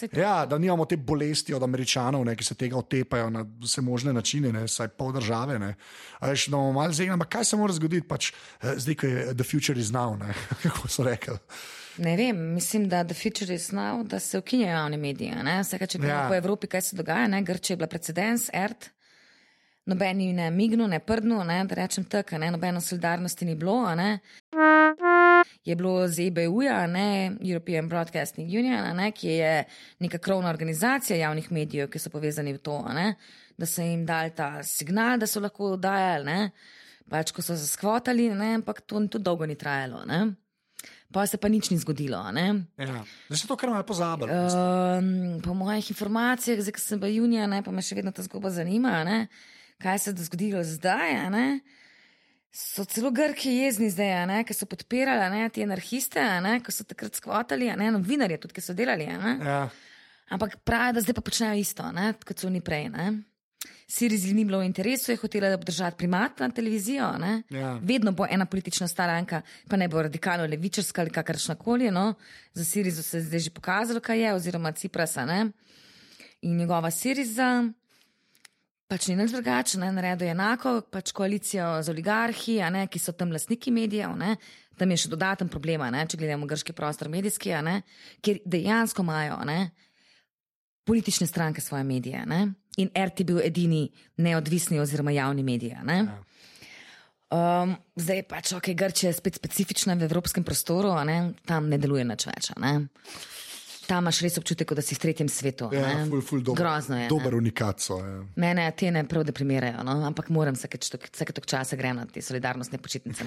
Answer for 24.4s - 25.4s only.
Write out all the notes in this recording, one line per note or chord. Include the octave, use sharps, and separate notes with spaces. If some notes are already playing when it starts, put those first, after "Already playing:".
D#4
F4